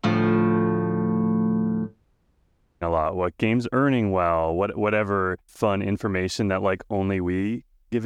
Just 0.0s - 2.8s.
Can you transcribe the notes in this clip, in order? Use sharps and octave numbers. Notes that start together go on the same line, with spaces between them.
D2 A2 F3